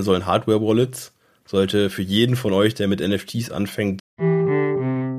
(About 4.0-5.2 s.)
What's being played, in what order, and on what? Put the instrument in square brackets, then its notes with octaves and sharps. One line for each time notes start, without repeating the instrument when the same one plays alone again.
[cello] E3 [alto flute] G4
[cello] D3
C3